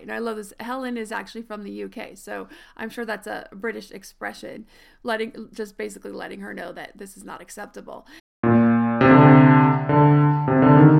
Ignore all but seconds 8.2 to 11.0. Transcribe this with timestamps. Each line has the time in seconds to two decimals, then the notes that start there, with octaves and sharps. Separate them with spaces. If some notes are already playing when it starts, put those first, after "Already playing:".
8.43 A#2
9.01 C3
9.11 D3
9.21 C3
9.89 D3
10.48 C3
10.62 D3
10.77 D#3